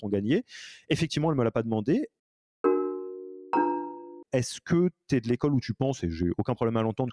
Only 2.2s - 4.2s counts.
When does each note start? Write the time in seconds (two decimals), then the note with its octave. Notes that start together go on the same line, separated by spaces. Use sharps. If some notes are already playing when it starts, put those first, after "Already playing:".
2.64 D4 F#4 A#4
3.53 D4 F4 B4 A#5